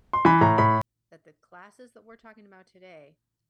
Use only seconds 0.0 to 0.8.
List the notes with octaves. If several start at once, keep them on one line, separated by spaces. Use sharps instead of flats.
C6
E3 B5
A2 A#5
A2 B5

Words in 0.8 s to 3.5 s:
that the classes that we're talking about today